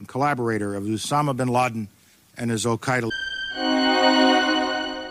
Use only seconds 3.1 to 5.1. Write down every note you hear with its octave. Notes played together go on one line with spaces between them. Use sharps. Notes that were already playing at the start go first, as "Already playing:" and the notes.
Already playing: G6
C4 D#4 F#4 F#6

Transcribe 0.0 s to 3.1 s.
and collaborator of Osama bin Laden and his Al Qaeda